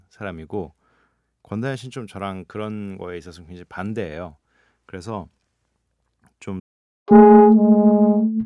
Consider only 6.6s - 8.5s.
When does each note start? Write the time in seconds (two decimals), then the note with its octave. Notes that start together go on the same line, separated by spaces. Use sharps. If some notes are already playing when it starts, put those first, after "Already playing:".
7.11 A3 G#4
7.56 G#3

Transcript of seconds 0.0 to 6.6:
사람이고 권다현 씨는 좀 저랑 그런 거에 있어서 굉장히 반대예요. 그래서 좀